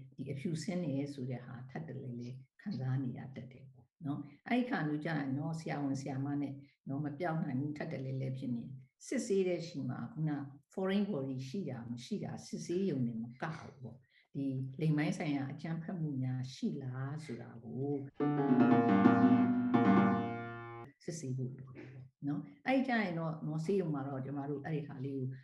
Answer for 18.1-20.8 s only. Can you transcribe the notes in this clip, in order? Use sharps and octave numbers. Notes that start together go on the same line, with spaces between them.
D3
C#3
B2
A#2
A#2
G2
A#2
B2
A#2
G2
A#2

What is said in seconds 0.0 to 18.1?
ဒီအဖြူဆင်းနေဆိုတဲ့ဟာထပ်တလဲလဲခံစားနေရတတ်တယ်ပေါ့နော်အဲ့ဒီခါမျိုးကြာရင်တော့ဆရာဝန်ဆရာမနဲ့တော့မပြောင်းနိုင်ဘူးထပ်တလဲလဲဖြစ်နေစစ်ဆေးတဲ့ရှိမှာခုန foreign body ရှိတာမရှိတာစစ်ဆေးရုံနဲ့မကဘူးပေါ့ ဒီလိမ်မိုင်းဆိုင်ရာအကြံဖက်မှုများရှိလားဆိုတာကို